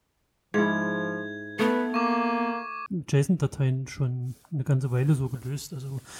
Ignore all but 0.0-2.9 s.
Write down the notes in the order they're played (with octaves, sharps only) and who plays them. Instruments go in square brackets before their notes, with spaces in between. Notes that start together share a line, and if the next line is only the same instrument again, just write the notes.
[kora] G#2 E4 [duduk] F3 [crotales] G#6
[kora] A3 [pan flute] B3 [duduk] B4
[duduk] A#3 [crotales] C#6 D6